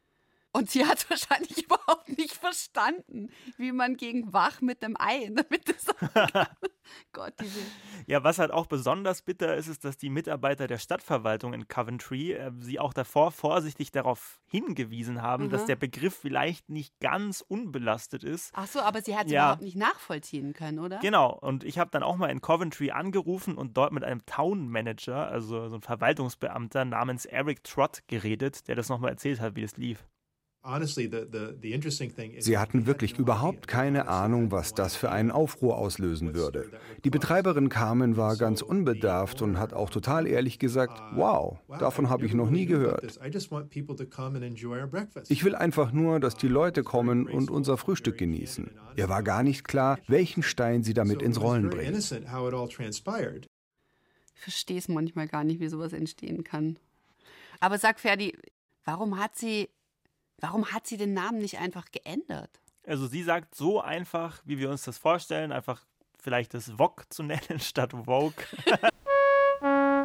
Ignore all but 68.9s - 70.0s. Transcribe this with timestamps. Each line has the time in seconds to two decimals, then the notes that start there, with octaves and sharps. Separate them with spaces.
69.08 C#5
69.63 C#4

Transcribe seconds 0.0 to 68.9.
Und sie hat wahrscheinlich überhaupt nicht verstanden, wie man gegen Wach mit einem Ei damit das Gott, diese. Ja, was halt auch besonders bitter ist, ist, dass die Mitarbeiter der Stadtverwaltung in Coventry äh, sie auch davor vorsichtig darauf hingewiesen haben, mhm. dass der Begriff vielleicht nicht ganz unbelastet ist. Ach so, aber sie hat es ja. überhaupt nicht nachvollziehen können, oder? Genau. Und ich habe dann auch mal in Coventry angerufen und dort mit einem Town Manager, also so ein Verwaltungsbeamter namens Eric Trott geredet, der das nochmal erzählt hat, wie es lief. Sie hatten wirklich überhaupt keine Ahnung, was das für einen Aufruhr auslösen würde. Die Betreiberin Carmen war ganz unbedarft und hat auch total ehrlich gesagt, wow, davon habe ich noch nie gehört. Ich will einfach nur, dass die Leute kommen und unser Frühstück genießen. Ihr war gar nicht klar, welchen Stein sie damit ins Rollen bringen. Ich verstehe es manchmal gar nicht, wie sowas entstehen kann. Aber sag Ferdi, warum hat sie Warum hat sie den Namen nicht einfach geändert? Also sie sagt so einfach, wie wir uns das vorstellen, einfach vielleicht das VOG zu nennen statt Vogue,